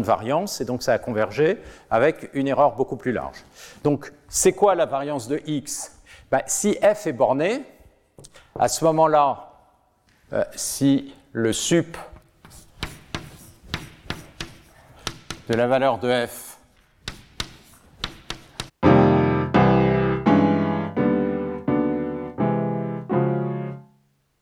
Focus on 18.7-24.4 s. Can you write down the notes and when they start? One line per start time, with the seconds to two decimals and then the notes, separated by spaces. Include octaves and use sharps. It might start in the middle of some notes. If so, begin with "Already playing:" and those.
18.83 F2 C3 D#3 G3 A#3
19.54 C2 C3 E3 G3
20.26 G2 E3 G#3 C#4
20.97 D#2 D3 G3 B3
21.68 D#2 D3 F#3 B3 D4
22.38 C3 E3 G#3
23.09 C#3 F3 G#3 C#4 F#4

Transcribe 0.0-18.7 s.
variance, et donc ça va converger avec une erreur beaucoup plus large. Donc, c'est quoi la variance de x? Ben, Si f est borné, à ce moment-là, euh, si le sup la valeur de f